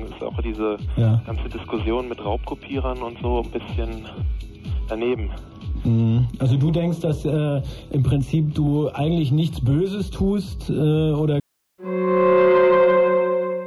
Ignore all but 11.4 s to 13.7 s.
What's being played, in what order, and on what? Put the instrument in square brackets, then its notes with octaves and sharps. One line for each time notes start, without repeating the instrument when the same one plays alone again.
[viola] F#3 C5